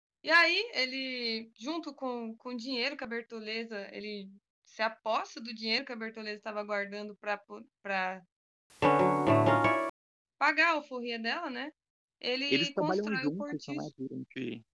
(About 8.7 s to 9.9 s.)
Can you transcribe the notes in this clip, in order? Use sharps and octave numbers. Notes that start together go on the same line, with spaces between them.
D3 B3 C#4
F#3
A2 D3 A3
C#4 D#4 F4 A#4
E4 C#5 D5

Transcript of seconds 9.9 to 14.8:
pagar a alforria dela, né? Ele Eles trabalham juntos né, durante,